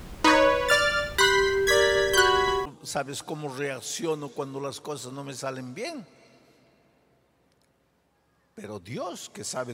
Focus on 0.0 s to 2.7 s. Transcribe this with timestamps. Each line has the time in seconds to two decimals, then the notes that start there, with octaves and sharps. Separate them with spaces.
0.24 D#4 B4 C#5
0.69 D5 F6 A6
1.18 G4 B5 C6 F#6 B6
1.67 A#4 D5 G#6 B6
2.13 F#4 B5 F#6 G6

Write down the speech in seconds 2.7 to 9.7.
sabes cómo reacciono cuando las cosas no me salen bien. Pero Dios, que sabe